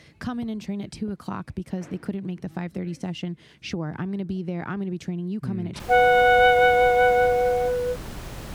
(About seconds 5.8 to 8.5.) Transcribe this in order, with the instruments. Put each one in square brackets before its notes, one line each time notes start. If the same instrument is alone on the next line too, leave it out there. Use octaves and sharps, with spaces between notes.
[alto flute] B4 [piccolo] F#5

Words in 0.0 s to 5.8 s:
come in and train at two o'clock because they couldn't make the 5.30 session sure I'm to be there. I'm to be training. You come in at mm.